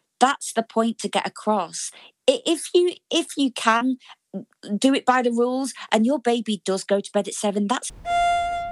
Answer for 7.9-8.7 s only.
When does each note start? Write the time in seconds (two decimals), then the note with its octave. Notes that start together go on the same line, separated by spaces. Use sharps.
8.06 F5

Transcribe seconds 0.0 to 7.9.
that's the point to get across. If you if you can mm, do it by the rules and your baby does go to bed at seven that's